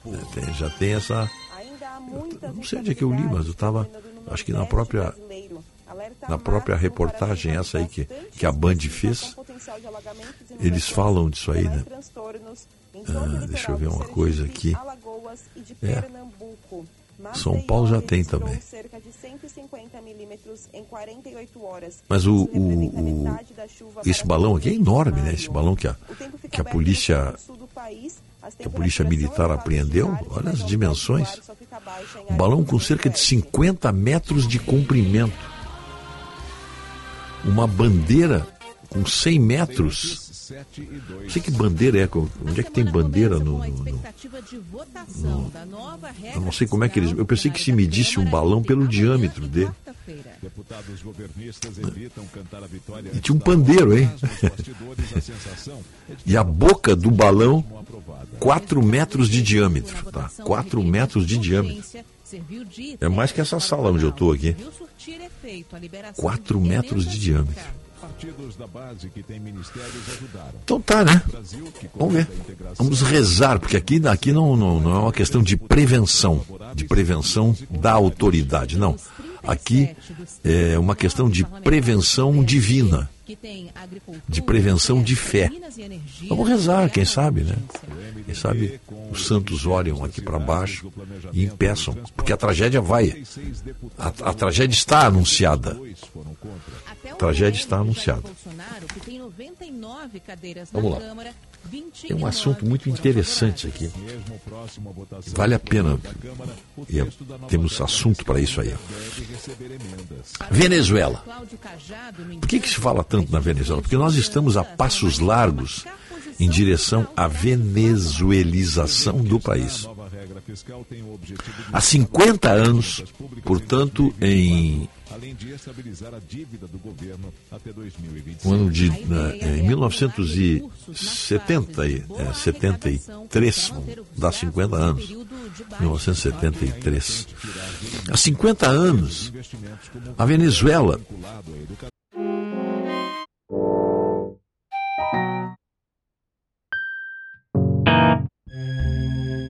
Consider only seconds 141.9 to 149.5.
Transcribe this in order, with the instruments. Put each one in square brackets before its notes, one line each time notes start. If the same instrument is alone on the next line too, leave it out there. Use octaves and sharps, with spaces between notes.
[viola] G#3 [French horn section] F4 G4
[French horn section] F#3 A3 C4
[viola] D#4 C6
[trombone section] A#1 G2 A4
[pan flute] G5
[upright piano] D#5 A#5 B5
B2 F#3 A#6
[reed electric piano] G6
F#2 A#2 C#3
[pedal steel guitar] E3 A#3 D#4
[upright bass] F#2 [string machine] C3 G#6
[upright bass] D2 A3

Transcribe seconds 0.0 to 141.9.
já tem essa. Não sei onde é que eu li, mas eu estava, acho que na própria, na própria reportagem essa aí que, que a Band fez, eles falam disso aí, né? Ah, deixa eu ver uma coisa aqui. É. São Paulo já tem também. Mas o, o, o- esse balão aqui é enorme, né? Esse balão que a, que a polícia que a polícia militar apreendeu, olha as dimensões. Um balão com cerca de 50 metros de comprimento. Uma bandeira com 100 metros. Não sei que bandeira é, onde é que tem bandeira no, no- no- no- eu não sei como é que eles. Eu pensei que se medisse um balão pelo diâmetro dele. E tinha um pandeiro, hein? e a boca do balão, 4 metros de diâmetro. Tá? 4 metros de diâmetro. É mais que essa sala onde eu estou aqui. 4 metros de diâmetro. Então tá, né? Vamos ver. Vamos rezar, porque aqui, aqui não, não, não é uma questão de prevenção, de prevenção da autoridade, não. Aqui é uma questão de prevenção divina, de prevenção de fé. Vamos rezar, quem sabe, né? Quem sabe os santos olham aqui para baixo e impeçam, porque a tragédia vai. A, a tragédia está anunciada. A tragédia está anunciada. Vamos lá. Tem um assunto muito interessante aqui. Vale a pena. E é- temos assunto para isso aí. Venezuela. Por que, que se fala tanto na Venezuela? Porque nós estamos a passos largos em direção à venezuelização do país. Há 50 anos, portanto, em além de estabilizar a dívida do governo até 2025. o ano de né, em 1970 e- é, 73, vamos dá 50 anos. 1973. Há 50 anos, a Venezuela,